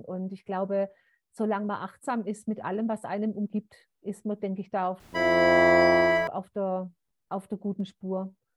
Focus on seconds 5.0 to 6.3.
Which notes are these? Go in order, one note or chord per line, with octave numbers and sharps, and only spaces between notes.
F2 E4 B5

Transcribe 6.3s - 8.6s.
auf, der, auf der guten Spur.